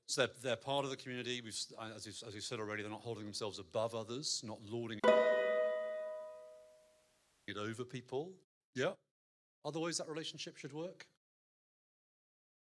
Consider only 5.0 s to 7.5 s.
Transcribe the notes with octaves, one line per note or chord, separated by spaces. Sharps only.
B4 D#5